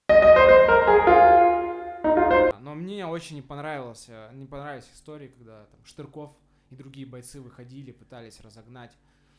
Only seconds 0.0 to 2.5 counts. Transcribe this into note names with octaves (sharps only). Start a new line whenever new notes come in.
D#5
D#5
C5
C5
A#4
G#4
F4
D#4
F4
C5